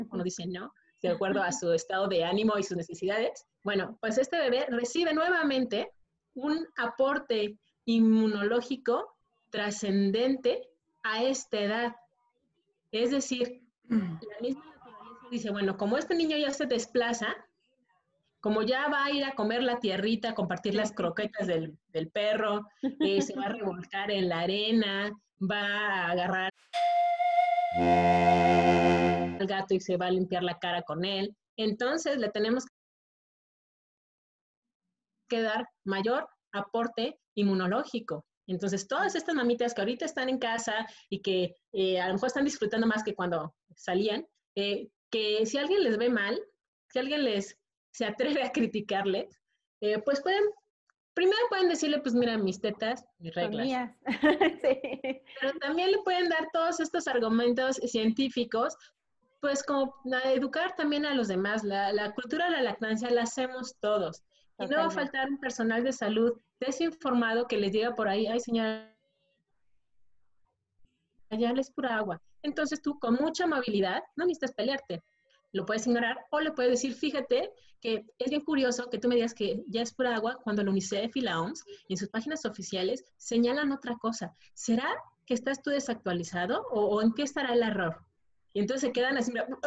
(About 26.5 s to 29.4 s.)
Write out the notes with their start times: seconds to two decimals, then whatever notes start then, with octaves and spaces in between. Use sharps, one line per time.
26.74 F5
27.74 F2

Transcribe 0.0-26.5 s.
o nos dice no, de acuerdo a su estado de ánimo y sus necesidades. Bueno, pues este bebé recibe nuevamente un aporte inmunológico trascendente a esta edad. Es decir, la misma naturaleza dice, bueno, como este niño ya se desplaza, como ya va a ir a comer la tierrita, compartir las croquetas del, perro, eh, se va a revolcar en la arena, va a agarrar